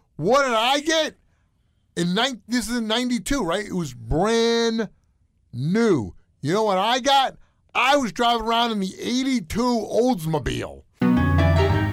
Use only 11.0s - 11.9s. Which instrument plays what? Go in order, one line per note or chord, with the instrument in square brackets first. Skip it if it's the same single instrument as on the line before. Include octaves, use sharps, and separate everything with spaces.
[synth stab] B2 F#3 B3
[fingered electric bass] F2 D3 [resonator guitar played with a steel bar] C#4
[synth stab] E3 [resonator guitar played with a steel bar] D5 E5
[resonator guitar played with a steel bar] G#2 G#3 A#5 [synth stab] G4 E5
[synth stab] C2 D#3 [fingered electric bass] G#2 [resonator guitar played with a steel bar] C3 D#4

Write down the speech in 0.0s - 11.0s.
What did I get? In nine, this is in '92, right? It was brand new. You know what I got? I was driving around in the '82 Oldsmobile.